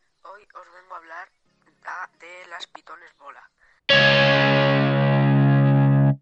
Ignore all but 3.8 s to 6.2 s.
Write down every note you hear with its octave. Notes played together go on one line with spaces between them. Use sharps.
C#2 C#4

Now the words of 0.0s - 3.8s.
Hoy os vengo a hablar de las pitones bola